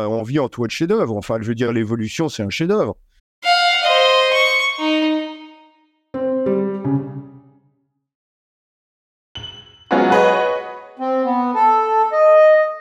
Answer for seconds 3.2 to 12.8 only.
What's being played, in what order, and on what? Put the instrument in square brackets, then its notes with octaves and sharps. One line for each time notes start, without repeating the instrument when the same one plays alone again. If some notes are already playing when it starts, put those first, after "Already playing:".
[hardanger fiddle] F5 F#5
C5 D#5
C#6
D#4
[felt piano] C4
G3
C#3
[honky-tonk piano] F#7
F#3 G#3 B3 C#4 F4 F#4
F#4 G#4 B4 C#5 D#5
[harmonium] C4
B3
A4
D#5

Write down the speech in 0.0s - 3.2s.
on vit en toit de chef-d'œuvre. Enfin, je veux dire, l'évolution, c'est un chef-d'œuvre